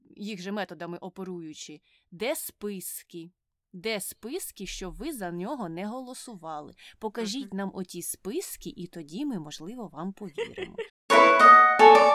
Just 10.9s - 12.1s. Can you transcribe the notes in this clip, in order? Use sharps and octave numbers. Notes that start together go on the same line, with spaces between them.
E4 A#4 B4 C#5
D#5 F#5
A4 C#5 D5 G#5
D5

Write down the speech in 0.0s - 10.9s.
їх же методами оперуючи, де списки? Де списки, що ви за нього не голосували? Покажіть нам оті списки, і тоді ми, можливо, вам повіримо.